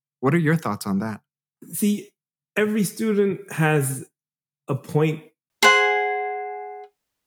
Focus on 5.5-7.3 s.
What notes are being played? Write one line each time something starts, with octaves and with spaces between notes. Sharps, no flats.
G#4 C5 F#5 G#5